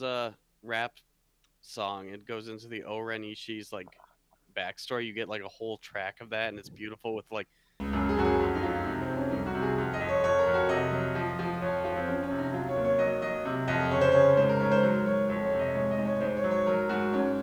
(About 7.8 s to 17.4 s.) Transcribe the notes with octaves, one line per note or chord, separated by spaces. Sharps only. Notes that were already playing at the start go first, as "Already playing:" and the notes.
Already playing: C#2
F#2
G#4
F#2 F#4
G#4
F2
D#4
F#3 F4
C3 D#4
C4
F2
C#4
C2 D#4
F#4
C3
G#4
F2
D#5
F2
C#5
F2 C#5
A#4
F2
F#4
C3 D#5
F#3
F3
F3
F2 C#5
F3 F4
C4
F3 C#4
C#4
C3
D#4
F#3 F4
C#5
D#2
C#5
F#3 D#5
F#3 D#5
C3
F2 D#5
C#3 C#5
C5
C#3 C#5
G#2 C5
A#4
G#2 C#5
C5
F#3 A#4
F#3 C#5
F2 C#5
C#5
C3
D#5
G#2 C#5
D#5
G#2
C#5
G#2 C5
C#5
F#3
C#5
F#3 A#4
G#2 F#4
G#2 C#4